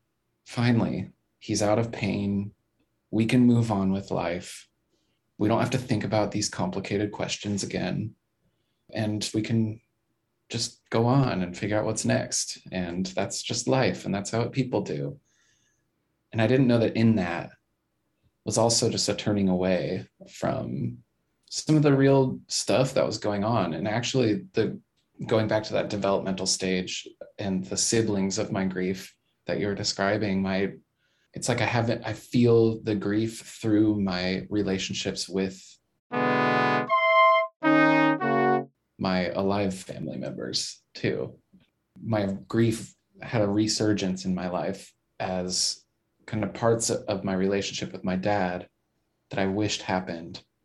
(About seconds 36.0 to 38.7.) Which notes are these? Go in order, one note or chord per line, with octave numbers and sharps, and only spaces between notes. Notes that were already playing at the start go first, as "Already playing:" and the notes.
B2 D3 E3 G#3 B3
E5 C6
D#3 C#4 D#4
C#3 A#3 F#4